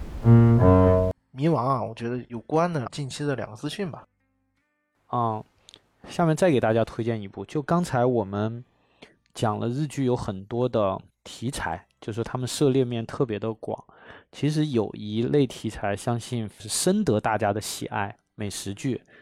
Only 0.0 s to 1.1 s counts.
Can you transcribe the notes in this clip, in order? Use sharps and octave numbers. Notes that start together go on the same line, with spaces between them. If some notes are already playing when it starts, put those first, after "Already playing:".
A#2
F#2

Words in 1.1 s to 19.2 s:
《迷王》啊，我觉得有关的近期的两个资讯吧。啊，下面再给大家推荐一部，就刚才我们讲了日剧有很多的题材。就是他们涉猎面特别的广，其实有一类题材，相信深得大家的喜爱，美食剧。